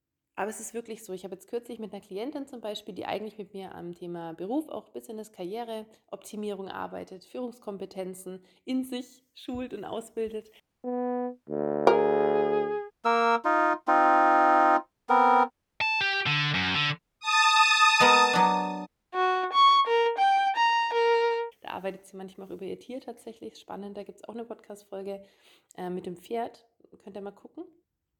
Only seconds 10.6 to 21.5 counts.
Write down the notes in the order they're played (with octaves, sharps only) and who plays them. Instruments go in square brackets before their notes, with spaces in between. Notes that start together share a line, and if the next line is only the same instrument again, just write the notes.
[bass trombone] B3
D2
[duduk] G#4 [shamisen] A#4
[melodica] A#3 A#4 E6
D#4 F4
C4 D#4 F4
B3 C4 A#4
[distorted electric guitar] A5
G4
D3
F#2
D3
[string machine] A5 D#6
[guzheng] G#3 B3 A#4
F#3 D4
[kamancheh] F#4
C#6
A#4
G5
A#5
A#4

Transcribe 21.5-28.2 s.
Da arbeitet sie manchmal auch über ihr Tier tatsächlich. Spannend. Da gibt es auch eine Podcast-Folge äh, mit dem Pferd. Könnt ihr mal gucken.